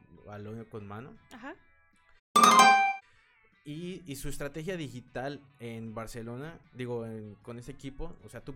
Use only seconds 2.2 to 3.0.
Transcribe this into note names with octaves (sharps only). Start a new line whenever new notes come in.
D6
D#6
C6
G5